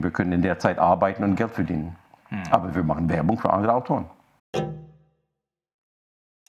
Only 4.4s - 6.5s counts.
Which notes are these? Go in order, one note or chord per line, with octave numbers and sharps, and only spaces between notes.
C#2 C3 D#3 G3